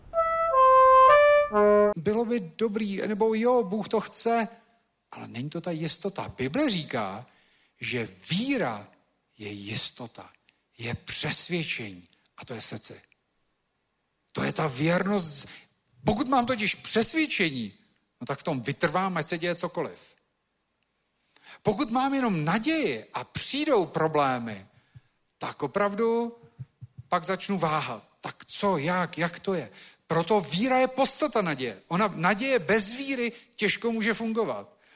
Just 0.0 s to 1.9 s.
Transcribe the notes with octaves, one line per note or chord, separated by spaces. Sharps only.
E5
C5
D5
G#3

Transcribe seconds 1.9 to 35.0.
Bylo by dobrý, nebo jo, Bůh to chce, ale není to ta jistota. Bible říká, že víra je jistota, je přesvědčení a to je v srdci. To je ta věrnost. Pokud mám totiž přesvědčení, no tak v tom vytrvám, ať se děje cokoliv. Pokud mám jenom naději a přijdou problémy, tak opravdu pak začnu váhat. Tak co, jak, jak to je? Proto víra je podstata naděje. Ona, naděje bez víry těžko může fungovat.